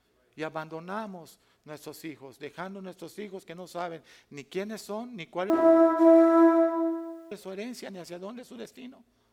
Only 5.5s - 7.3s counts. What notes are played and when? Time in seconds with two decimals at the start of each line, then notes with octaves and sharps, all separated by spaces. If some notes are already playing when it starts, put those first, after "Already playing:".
Already playing: E4
5.98 E4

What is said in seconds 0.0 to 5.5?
y abandonamos nuestros hijos, dejando nuestros hijos que no saben ni quiénes son, ni cuál